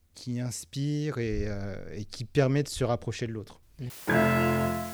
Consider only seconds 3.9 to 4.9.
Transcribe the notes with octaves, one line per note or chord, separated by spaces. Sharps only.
F1 F3 F4 E5 G#6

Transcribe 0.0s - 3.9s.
qui inspire et qui permet de se rapprocher de l'autre.